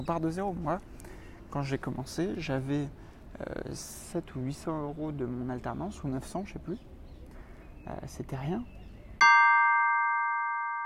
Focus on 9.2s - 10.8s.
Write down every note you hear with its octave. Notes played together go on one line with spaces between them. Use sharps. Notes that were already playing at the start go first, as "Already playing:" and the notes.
A#5 D6 G6 C7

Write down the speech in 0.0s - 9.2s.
on part de zéro. Moi, quand j'ai commencé, j'avais 7 euh, ou 800 euros de mon alternance, ou 900, je sais plus. Euh, c'était rien.